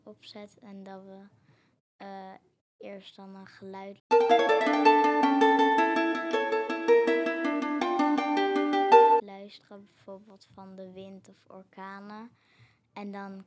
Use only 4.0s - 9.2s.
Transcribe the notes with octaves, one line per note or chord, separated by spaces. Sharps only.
A#4 A5
G5
E4 F5
C#5
A4 D5
E5
D4
G5
A4 A5
D4
C#4 G5
A4
A4
E4
E4
E4
A4 C#5
A4
E4
A#4
E4 E5
E4
D4
D4
F4 G5
D4
D4 G5
G4
D4
G4
A#4 A5